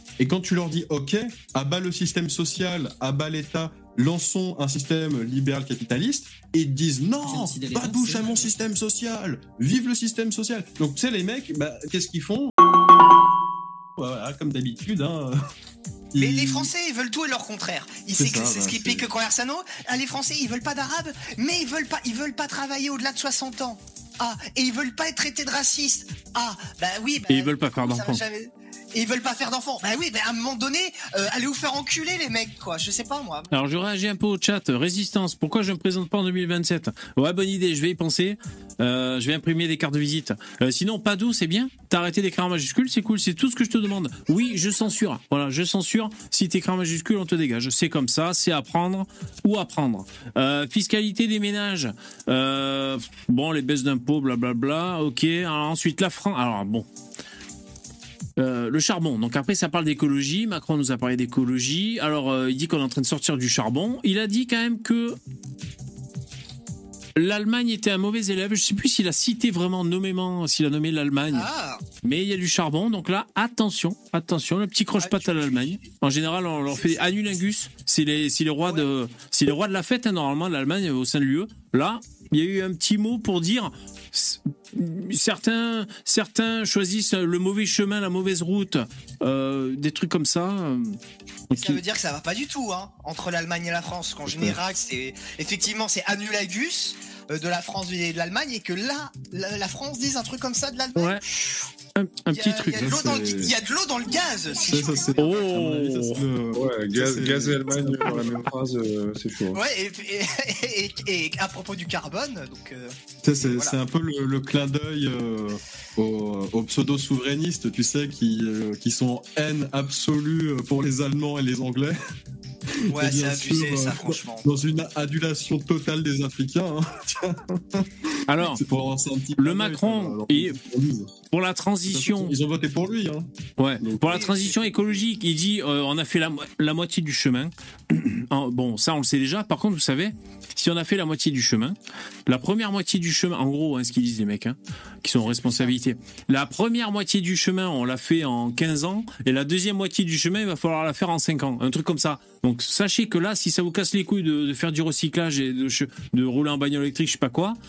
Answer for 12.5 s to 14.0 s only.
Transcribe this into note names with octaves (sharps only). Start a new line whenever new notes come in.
C#6
C#6
C#6
B5
C#6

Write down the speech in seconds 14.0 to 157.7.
Bah, Comme d'habitude, hein. Mais les Français, ils veulent tout et leur contraire. C'est ce bah, qui c'est- pique Conversano. Ah, les Français, ils veulent pas d'arabes, mais ils veulent pas, ils veulent pas travailler au-delà de 60 ans. Ah, et ils veulent pas être traités de racistes. Ah, bah oui. Bah, Et ils veulent pas faire d'enfants. jamais- Et ils veulent pas faire d'enfants. Bah oui, bah à un moment donné, euh, allez vous faire enculer les mecs, quoi. Je sais pas moi. Alors je réagis un peu au chat. Résistance. Pourquoi je me présente pas en 2027 Ouais, bonne idée. Je vais y penser. Euh, je vais imprimer des cartes de visite. Euh, sinon, pas d'où, c'est bien. T'as arrêté d'écrire en majuscule, c'est cool. C'est tout ce que je te demande. Oui, je censure. Voilà, je censure. Si t'écris en majuscule, on te dégage. C'est comme ça. C'est apprendre ou apprendre. Fiscalité des ménages. Bon, les baisses d'impôts, blablabla. Ok. Alors ensuite, la France. Alors bon. Euh, le charbon. Donc après, ça parle d'écologie. Macron nous a parlé d'écologie. Alors, euh, il dit qu'on est en train de sortir du charbon. Il a dit quand même que l'Allemagne était un mauvais élève. Je sais plus s'il a cité vraiment nommément, s'il a nommé l'Allemagne. Ah, Mais il y a du charbon. Donc là, attention, attention, le petit croche-patte à l'Allemagne. En général, on leur fait annulingus. C'est les, rois de, c'est les rois de la fête, hein, normalement, l'Allemagne au sein de l'UE. Là, il y a eu un petit mot pour dire certains, certains choisissent le mauvais chemin, la mauvaise route, euh, des trucs comme ça. euh, ça veut dire que ça va pas du tout, hein, entre l'Allemagne et la France. Qu'en général, c'est effectivement c'est annulagus euh, de la France et de l'Allemagne, et que là, la, la France dise un truc comme ça de l'Allemagne. Ouais. Un, petit truc. Il y a de l'eau dans le- gaz. si Ça, je ça, puis c'est- Oh. ça, c'est Ouais, gaz, et Allemagne dans la même phrase, euh, c'est chaud. hein. Ouais, et, et, et- et à propos du carbone, donc euh, c'est un peu le, le clin d'œil euh, aux, aux pseudo-souverainistes, tu sais, qui, euh, qui sont en haine absolue pour les Allemands et les Anglais, ouais, c'est abusé sûr, ça, euh, franchement. dans une adulation totale des Africains. hein. Alors, C'est pour avancer un petit le Macron, pour la transition, Ils ont voté pour lui. Hein. ouais, Donc, pour la transition écologique, il dit euh, on a fait la, mo- la moitié du chemin. En- bon, ça on le sait déjà. Par contre, vous savez, si on a fait la moitié du chemin, la première moitié du chemin, en gros, hein, ce qu'ils disent les mecs, hein, qui sont en responsabilité, la première moitié du chemin, on l'a fait en 15 ans, et la deuxième moitié du chemin, il va falloir la faire en 5 ans, un truc comme ça. Donc sachez que là, si ça vous casse les couilles de, de faire du recyclage et de, rouler en bagnole électrique, je sais pas quoi,